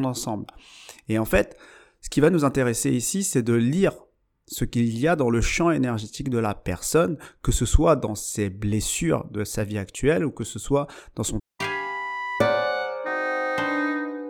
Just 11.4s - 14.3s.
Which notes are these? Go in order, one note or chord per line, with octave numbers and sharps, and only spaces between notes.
G4 F5 G#5 B5
G#4 A#4 C5 D5 F#5
C4 D#4 F#4
D4 B4 C5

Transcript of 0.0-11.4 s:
ensemble. Et en fait ce qui va nous intéresser ici c'est de lire ce qu'il y a dans le champ énergétique de la personne, que ce soit dans ses blessures de sa vie actuelle ou que ce soit dans son